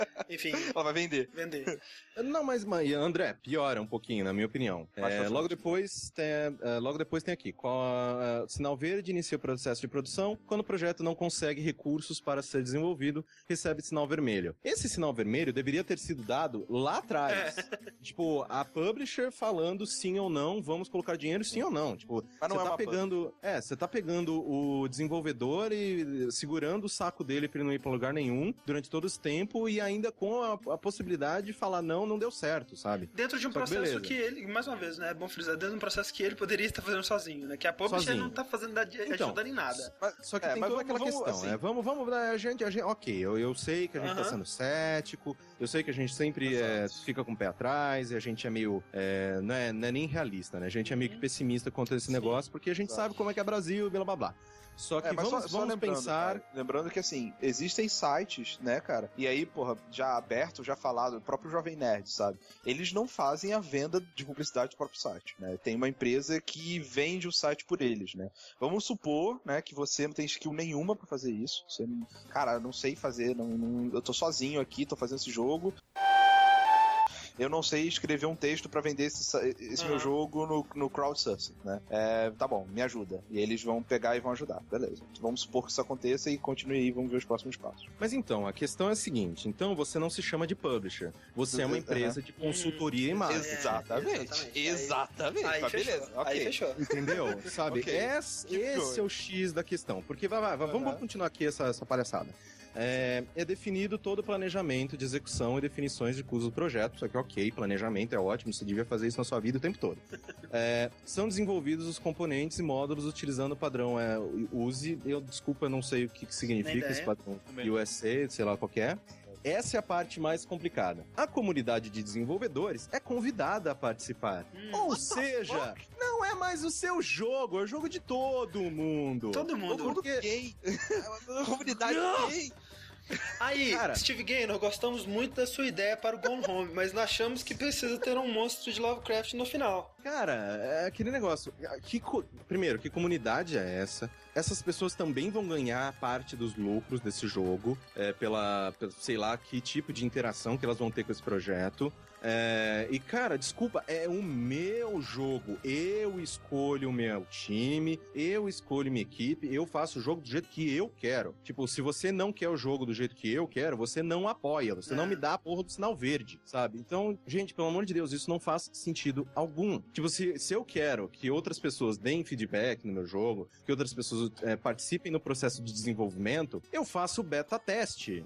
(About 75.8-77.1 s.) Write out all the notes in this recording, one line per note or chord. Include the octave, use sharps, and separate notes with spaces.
G5
A5